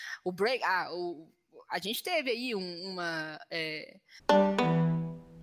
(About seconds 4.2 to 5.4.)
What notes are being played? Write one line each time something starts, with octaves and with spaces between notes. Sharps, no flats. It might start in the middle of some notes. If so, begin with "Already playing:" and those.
G3 D4
E3 B3